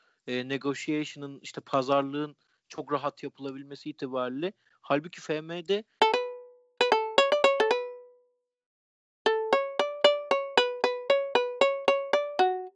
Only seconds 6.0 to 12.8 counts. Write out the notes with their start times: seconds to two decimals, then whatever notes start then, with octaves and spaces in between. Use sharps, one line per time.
6.02 A4
6.14 B4
6.81 B4
6.92 A4
7.18 C#5
7.32 D5
7.44 C#5
7.60 A4
7.71 B4
9.26 A4
9.53 C#5
9.79 D5
10.04 D5
10.31 C#5
10.57 B4
10.84 B4
11.10 C#5
11.35 B4
11.61 C#5
11.88 C#5
12.13 D5
12.39 F#4